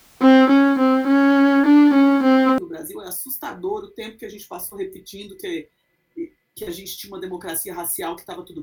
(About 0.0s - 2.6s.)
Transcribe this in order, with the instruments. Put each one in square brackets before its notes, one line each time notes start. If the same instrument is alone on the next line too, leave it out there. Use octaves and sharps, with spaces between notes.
[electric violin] C4
C#4
C4
C#4
D4
C#4
C4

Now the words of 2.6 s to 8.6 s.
no Brasil, é assustador o tempo que a gente passou repetindo que, que a gente tinha uma democracia racial que estava tudo